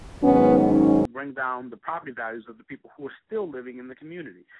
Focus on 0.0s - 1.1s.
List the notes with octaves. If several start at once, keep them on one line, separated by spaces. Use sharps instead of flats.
G#2 D#3 F#3 B3 C#4
C#4 D#4